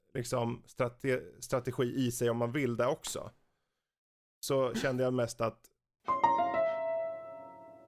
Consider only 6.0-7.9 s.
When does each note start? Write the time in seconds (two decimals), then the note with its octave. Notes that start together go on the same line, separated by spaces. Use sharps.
6.08 C6
6.24 A#5
6.38 F5
6.54 E5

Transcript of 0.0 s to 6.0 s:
liksom strate strategi i sig om man vill det också. Så kände jag mest att